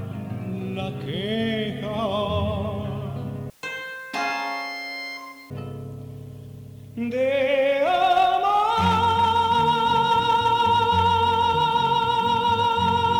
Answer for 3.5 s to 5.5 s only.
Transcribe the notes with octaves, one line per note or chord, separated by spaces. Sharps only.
C5
C#4 G#4 F5 A5 A#5 C6